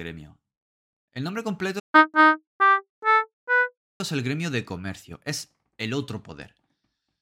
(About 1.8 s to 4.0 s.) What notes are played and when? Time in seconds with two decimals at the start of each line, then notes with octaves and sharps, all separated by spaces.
1.95 D#4
2.17 D#4
2.61 G4
3.05 A4
3.49 B4